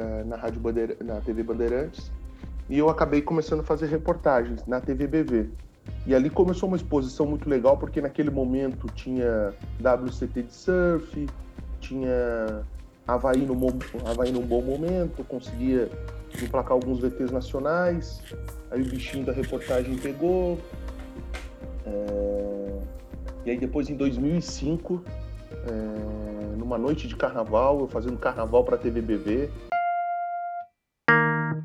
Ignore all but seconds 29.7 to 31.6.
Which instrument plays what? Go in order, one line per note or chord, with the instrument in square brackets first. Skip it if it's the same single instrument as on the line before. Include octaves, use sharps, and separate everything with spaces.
[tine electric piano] F5
[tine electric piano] D#3 [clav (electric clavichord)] A#3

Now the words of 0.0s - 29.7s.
na rádio Bandeira, na TV Bandeirantes, e eu acabei começando a fazer reportagens na TV BV. E ali começou uma exposição muito legal, porque naquele momento tinha WCT de surf, tinha Havaí, no, Havaí num bom momento, conseguia emplacar alguns VTs nacionais, aí o bichinho da reportagem pegou. É... E aí depois em 2005, é... numa noite de carnaval, eu fazendo carnaval para a TV BV,